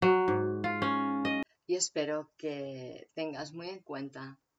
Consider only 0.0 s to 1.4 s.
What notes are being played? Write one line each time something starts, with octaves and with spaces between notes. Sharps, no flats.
F#3
G#2
F4
C#4
D#5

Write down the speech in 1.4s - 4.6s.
y espero que tengas muy en cuenta